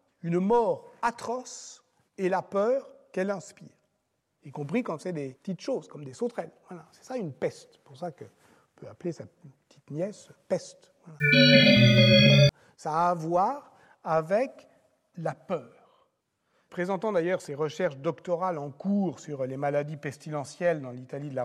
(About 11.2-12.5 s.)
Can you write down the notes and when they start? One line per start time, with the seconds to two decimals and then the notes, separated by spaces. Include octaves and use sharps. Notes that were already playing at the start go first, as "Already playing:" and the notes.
Already playing: D3
11.33 B3 C#5
11.54 G#3
11.66 D5
11.76 B2
11.97 G#3 C#5
12.19 C#3
12.30 D5